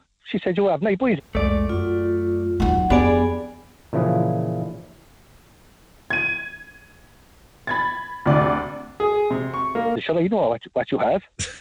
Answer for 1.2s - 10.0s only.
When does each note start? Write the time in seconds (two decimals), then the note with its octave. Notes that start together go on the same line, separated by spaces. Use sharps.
1.35 C2 F2 G#3 A3 D5
1.69 F#2 F4
2.60 A#1 D#2 F#3 D#4 F#5
2.90 F2 B3 D4 G4 G#4 D5 G#5 B5
3.93 A#2 C#3 E3 F3 G#4 B4
6.10 G#6 D#7
7.67 B5 G#6 A6
8.26 D2 C3 D5
9.00 G#4
9.30 C3
9.54 C#6
9.75 A#3